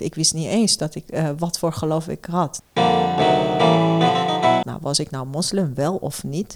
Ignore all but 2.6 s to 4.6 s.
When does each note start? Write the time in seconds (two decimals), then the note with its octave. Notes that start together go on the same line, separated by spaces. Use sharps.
2.77 F2 D3 G3 A#3
3.18 D2 C3 D#3 F#3
3.60 A1 A2 E3 G3 A#3
4.01 G2 D3 F3 B3
4.15 C4
4.29 D#4
4.43 B2 F#3 E4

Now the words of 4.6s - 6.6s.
Nou, was ik nou moslim, wel of niet?